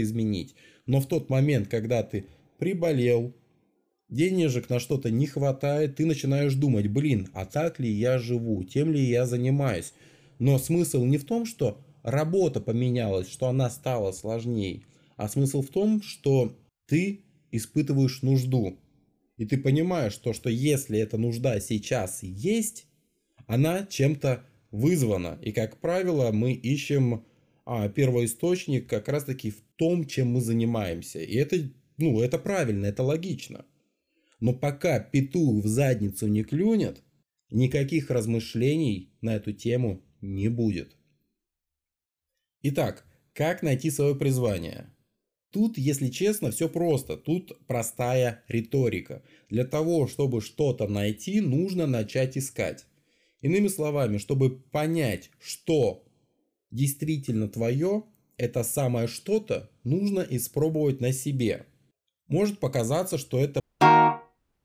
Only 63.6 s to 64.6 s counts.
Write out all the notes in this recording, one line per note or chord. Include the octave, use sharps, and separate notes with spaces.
D#3 A#3 F#4 A#4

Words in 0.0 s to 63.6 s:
изменить. Но в тот момент, когда ты приболел, денежек на что-то не хватает, ты начинаешь думать, блин, а так ли я живу, тем ли я занимаюсь. Но смысл не в том, что работа поменялась, что она стала сложнее. А смысл в том, что ты испытываешь нужду. И ты понимаешь, то, что если эта нужда сейчас есть, она чем-то вызвана. И, как правило, мы ищем а, первоисточник как раз-таки в том, чем мы занимаемся. И это, ну, это правильно, это логично. Но пока петух в задницу не клюнет, никаких размышлений на эту тему не будет. Итак, как найти свое призвание? Тут, если честно, все просто. Тут простая риторика. Для того, чтобы что-то найти, нужно начать искать. Иными словами, чтобы понять, что действительно твое, это самое что-то нужно испробовать на себе. Может показаться, что это